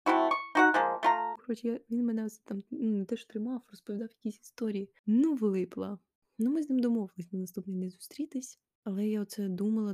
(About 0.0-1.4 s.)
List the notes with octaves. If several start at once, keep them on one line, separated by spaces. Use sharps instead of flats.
C3 A3 E4 F#4
C#6
D#4 F#4 F#5
F3 G#3 A#3
A3 F4 A#5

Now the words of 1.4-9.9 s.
коротше, я, він мене там ну, теж тримав, розповідав якісь історії. Ну, влипла. Ну, ми з ним домовились на наступний день зустрітись. Але я оце думала,